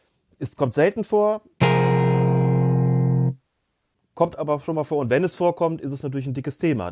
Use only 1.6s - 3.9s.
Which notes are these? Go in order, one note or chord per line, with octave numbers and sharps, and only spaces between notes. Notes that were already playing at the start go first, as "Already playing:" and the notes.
C3 F3 G#4 A#4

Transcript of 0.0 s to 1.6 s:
Es kommt selten vor,